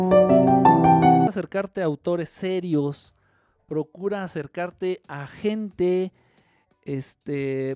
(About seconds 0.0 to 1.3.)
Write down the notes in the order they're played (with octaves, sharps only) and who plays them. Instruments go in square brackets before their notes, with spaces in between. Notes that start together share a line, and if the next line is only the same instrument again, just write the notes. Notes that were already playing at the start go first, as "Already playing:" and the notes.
Already playing: [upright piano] F#3
D5
C3 E5
G5
E3 A5
G5
C3 F#5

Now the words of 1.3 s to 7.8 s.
acercarte a autores serios, procura acercarte a gente este,